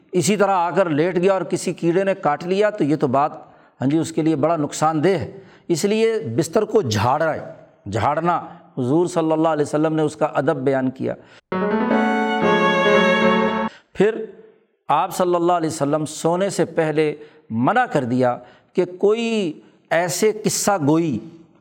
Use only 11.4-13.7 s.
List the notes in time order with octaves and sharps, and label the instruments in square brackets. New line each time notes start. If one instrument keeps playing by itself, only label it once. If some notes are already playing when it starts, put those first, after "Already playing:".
[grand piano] F#3
G#3
A3
B3
[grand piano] A3 C#4 [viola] F#5
[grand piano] F3 G#3 [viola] C#5
[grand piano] G#3
F#3 A3
F#3 A3
A3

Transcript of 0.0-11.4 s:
اسی طرح آ کر لیٹ گیا اور کسی کیڑے نے کاٹ لیا تو یہ تو بات ہاں جی اس کے لیے بڑا نقصان دہ ہے۔ اس لیے بستر کو جھاڑ رہا ہے، جھاڑنا حضور صلی اللہ علیہ وسلم نے اس کا ادب بیان کیا۔